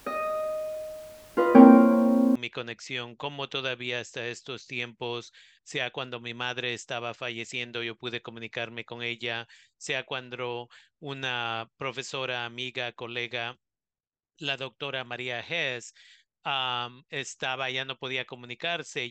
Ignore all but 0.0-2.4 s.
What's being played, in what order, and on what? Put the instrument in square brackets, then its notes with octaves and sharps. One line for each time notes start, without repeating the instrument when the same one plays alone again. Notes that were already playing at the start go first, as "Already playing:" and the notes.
[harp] D#5
F4 B4 D#5
A#3 C4 E4 A#4 C#5 G5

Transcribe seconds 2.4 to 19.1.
mi conexión, cómo todavía hasta estos tiempos, sea cuando mi madre estaba falleciendo, yo pude comunicarme con ella, sea cuando una profesora, amiga, colega, la doctora María Hess, estaba, ya no podía comunicarse,